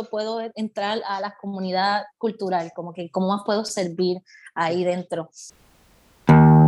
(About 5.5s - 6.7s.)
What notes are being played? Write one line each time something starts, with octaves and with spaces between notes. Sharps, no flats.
D#2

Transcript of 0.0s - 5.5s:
puedo entrar a la comunidad cultural, como que cómo más puedo servir ahí dentro.